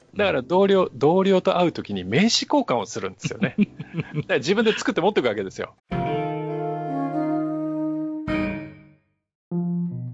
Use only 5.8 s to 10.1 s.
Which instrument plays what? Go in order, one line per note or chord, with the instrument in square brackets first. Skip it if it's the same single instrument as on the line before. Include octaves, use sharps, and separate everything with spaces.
[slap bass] F#1 C3 F3 [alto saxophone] F4
[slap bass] D#3 [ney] A4
[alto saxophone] F4
[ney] C#4
D#4
[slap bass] G1 E2 A2 [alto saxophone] D#4
[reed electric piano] F3
B2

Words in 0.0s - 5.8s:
だから同僚、同僚と会うときに名刺交換をするんですよね。だから自分で作って持っていくわけですよ。